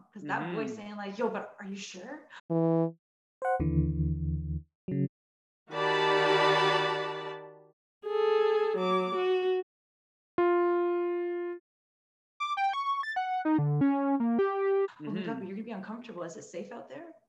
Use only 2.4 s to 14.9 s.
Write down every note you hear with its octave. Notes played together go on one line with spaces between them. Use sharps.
E3
C5 F#5
D#2 D3 E3
C#3 F#3
D#3 F#4 G4 D5 A5 B5
G#4 A4
F#3 D6
F#4
F4
D6
G5
C#6
A6
F#5
D#4
D3
C#4
A#3
G4